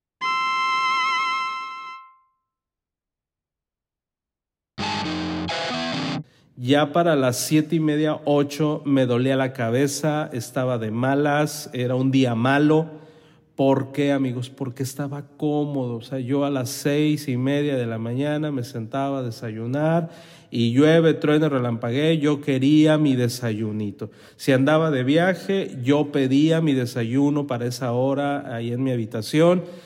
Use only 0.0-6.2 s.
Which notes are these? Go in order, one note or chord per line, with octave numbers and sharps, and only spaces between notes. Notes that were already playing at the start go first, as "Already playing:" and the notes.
C6 E6
G2 G#3 D#4 G#5 A5
F2 D#4
B4 C5 E5 F5 G#5
B3 E5
D3 E3 A#3 C4 D4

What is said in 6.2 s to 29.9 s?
ya para las siete y media, ocho, me dolía la cabeza, estaba de malas, era un día malo. ¿Por qué, amigos? Porque estaba cómodo. O sea, yo a las seis y media de la mañana me sentaba a desayunar y llueve, truene, relampaguee, yo quería mi desayunito. Si andaba de viaje, yo pedía mi desayuno para esa hora ahí en mi habitación.